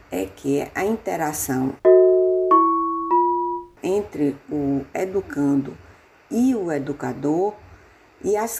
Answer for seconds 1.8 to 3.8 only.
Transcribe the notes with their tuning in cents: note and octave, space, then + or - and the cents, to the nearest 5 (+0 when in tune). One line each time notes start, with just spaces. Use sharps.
F#4 +0 A4 +35 D#5 +45
E4 +10 C#6 +0
F4 +0 B5 -30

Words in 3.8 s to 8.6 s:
entre o educando e o educador e as